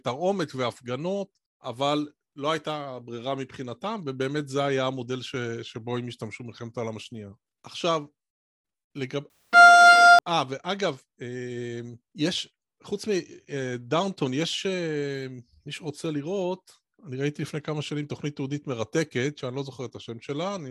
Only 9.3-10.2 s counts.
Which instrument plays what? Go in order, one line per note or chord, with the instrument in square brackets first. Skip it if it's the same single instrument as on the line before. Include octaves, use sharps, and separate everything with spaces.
[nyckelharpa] F5